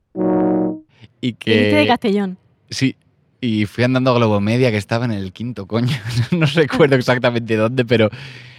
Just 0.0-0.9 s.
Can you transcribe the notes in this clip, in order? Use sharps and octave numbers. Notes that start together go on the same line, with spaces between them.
A#2 F#3 D#4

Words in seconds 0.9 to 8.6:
y Viniste de que... Castellón. Sí, y fui andando a Globomedia, que estaba en el quinto coño. no recuerdo exactamente dónde, pero